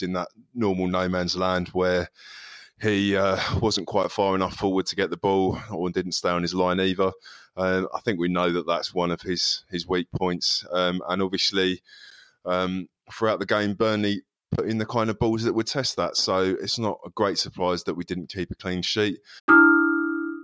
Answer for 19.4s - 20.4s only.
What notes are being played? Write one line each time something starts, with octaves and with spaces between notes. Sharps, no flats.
D4 E4 D6 D#6 F6